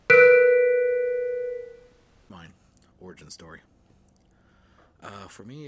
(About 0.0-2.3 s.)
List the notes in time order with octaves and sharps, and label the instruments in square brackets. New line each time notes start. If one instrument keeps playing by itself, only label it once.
[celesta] A#4 B4 F#6 B6 D7